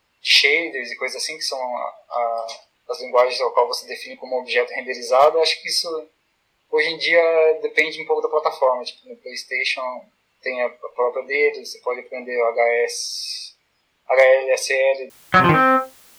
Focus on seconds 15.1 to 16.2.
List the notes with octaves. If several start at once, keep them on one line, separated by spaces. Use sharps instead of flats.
F#3
C3
F3
D#3
C4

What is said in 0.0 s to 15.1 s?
shaders e coisas assim, que são a, a, as linguagens ao qual você define como objeto renderizado, acho que isso hoje em dia depende um pouco da plataforma. Tipo, no PlayStation tem a própria dele, você pode aprender o HS, HLSL